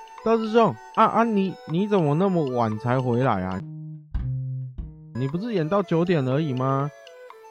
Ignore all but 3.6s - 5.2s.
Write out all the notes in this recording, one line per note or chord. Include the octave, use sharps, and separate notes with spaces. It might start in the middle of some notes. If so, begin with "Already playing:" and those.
Already playing: D#3
D3
C3
D#3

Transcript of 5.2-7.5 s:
你不是演到九点而已吗？